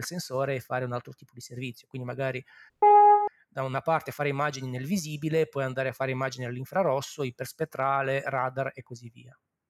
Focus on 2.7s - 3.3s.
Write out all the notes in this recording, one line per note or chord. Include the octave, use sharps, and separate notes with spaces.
G#4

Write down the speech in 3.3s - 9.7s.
da una parte fare immagini nel visibile, poi andare a fare immagini all'infrarosso, iperspettrale, radar e così via.